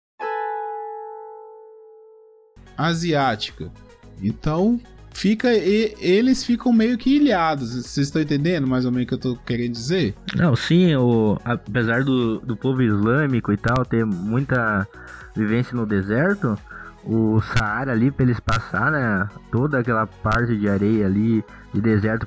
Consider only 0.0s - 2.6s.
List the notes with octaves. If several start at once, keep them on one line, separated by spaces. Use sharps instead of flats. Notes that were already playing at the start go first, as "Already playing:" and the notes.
A4 B4 G#5 A5